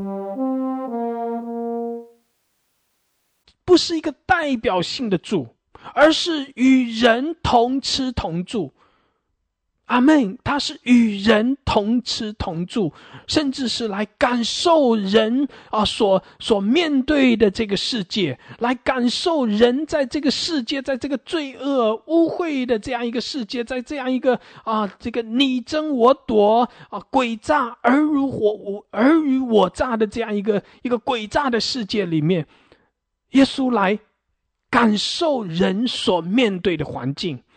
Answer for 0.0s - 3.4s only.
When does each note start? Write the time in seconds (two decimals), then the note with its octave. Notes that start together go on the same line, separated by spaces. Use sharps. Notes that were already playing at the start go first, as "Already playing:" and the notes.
Already playing: G3
0.36 C4
0.88 A#3
1.41 A#3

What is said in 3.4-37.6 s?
不是一个代表性的住，而是与人同吃同住。阿门。他是与人同吃同住，甚至是来感受人啊所所面对的这个世界，来感受人在这个世界，在这个罪恶污秽的这样一个世界，在这样一个啊这个你争我夺啊诡诈尔虞我尔虞我诈的这样一个一个诡诈的世界里面，耶稣来。感受人所面对的环境，